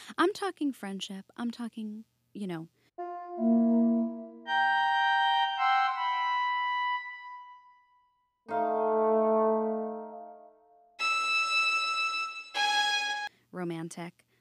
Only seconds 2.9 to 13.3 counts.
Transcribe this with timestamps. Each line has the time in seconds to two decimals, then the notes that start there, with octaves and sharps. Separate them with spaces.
2.98 F4
3.38 A#3 E4
4.47 G5 A#5 G6
5.58 F#5 G5 C6 E6
5.96 B5
8.48 A3 D#4 F5
10.99 E6
12.55 G#5